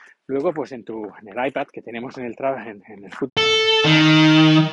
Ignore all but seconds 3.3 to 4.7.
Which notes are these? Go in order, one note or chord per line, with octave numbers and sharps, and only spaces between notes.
A4
D#3